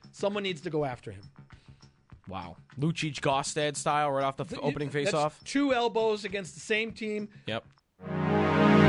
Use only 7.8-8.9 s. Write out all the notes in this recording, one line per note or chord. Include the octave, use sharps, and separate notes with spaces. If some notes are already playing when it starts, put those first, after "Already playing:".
F#2 D#3 G#3
D#4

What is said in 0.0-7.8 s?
Someone needs to go after him. Wow. Lucic Gostad style right off the f- opening faceoff. Two elbows against the same team Yep.